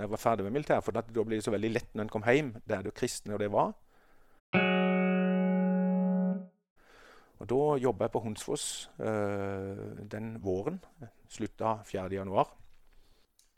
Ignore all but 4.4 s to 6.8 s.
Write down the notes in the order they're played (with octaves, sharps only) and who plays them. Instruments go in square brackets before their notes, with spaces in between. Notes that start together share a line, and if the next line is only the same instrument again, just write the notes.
[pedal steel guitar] F#3 G#3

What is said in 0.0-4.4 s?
når jeg var ferdig med militær. For da ble det så veldig lett når en kom hjem, der det kristne og det var.